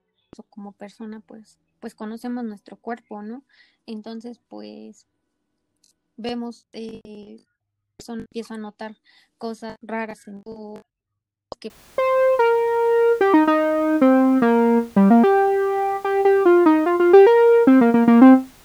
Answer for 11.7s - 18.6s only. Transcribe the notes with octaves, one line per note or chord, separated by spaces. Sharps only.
C5
A#4
G4
D#4
D#4
C4
A#3
G3
A#3
G4
G4
G4
F4
D#4
F4
F4
G4
A#4
C4
A#3
A#3
A#3
C4